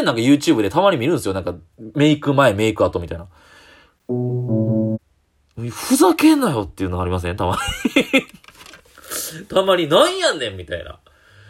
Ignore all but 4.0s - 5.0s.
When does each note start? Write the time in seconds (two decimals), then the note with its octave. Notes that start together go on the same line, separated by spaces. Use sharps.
4.09 B2
4.29 B2
4.48 A2
4.68 A2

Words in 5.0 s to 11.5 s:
ふざけんなよっていうのありません？たまにたまに、なんやねんみたいな。